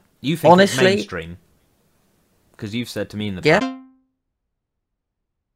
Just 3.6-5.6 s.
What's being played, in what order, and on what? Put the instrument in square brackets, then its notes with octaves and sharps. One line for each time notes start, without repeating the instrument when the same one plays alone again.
[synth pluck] C4 C5 F5